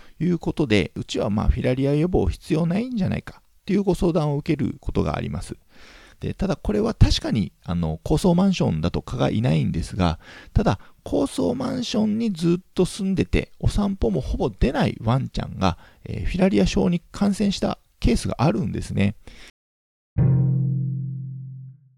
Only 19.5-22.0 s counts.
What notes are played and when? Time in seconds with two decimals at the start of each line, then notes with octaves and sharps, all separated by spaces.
20.18 C3 D#3 F3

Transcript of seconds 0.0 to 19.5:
いうことで、うちはまフィラリア予防必要ないんじゃないかというご相談を受けることがあります。で、ただこれは確かに、あの、高層マンションだと蚊がいないんですが、ただ、高層マンションにずっと住んでて、お散歩もほぼ出ないワンちゃんが、えー、フィラリア症に感染したケースがあるんですね。